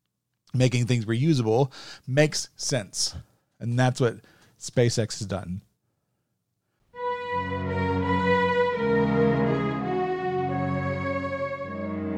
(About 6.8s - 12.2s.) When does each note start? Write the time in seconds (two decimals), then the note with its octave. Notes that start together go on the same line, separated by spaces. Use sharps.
6.96 B4
7.31 F#2 C#3 F#3
7.67 A#4
8.04 B4
8.74 D#2 C#3 E3 G#3 A#4
9.46 G#4
9.83 F#4
10.18 F#2 C#3 F#3
10.54 C#5
11.62 F#2 D#3 G#3